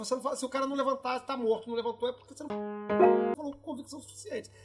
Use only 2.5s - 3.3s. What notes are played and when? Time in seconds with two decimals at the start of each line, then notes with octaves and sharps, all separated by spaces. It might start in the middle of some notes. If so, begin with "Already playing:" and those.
Already playing: G#3
2.89 G#3
2.99 A#3 F#4 A#4 F5 A#5